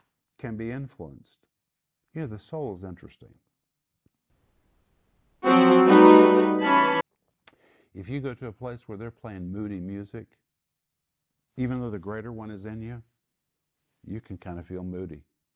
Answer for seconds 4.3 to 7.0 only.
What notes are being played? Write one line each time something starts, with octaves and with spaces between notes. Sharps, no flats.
F3 F#3 C4 F#4
G3 A3 D#4 F#4 B4
E3 C#4 A5 B5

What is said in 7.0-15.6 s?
If you go to a place where they're playing moody music, even though the greater one is in you, you can kind of feel moody.